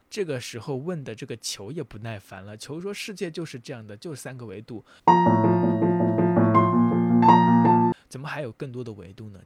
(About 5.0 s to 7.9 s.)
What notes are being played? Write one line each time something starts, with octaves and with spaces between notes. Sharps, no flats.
F3 A#5
A2
F3
A2
F3
A2
F3
A2
F3 C6
A#2
F3
A#2
A5
F3 A#5
A#2
F3 A5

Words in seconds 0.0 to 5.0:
这个时候问的这个球也不耐烦了，球说：世界就是这样的，就三个维度，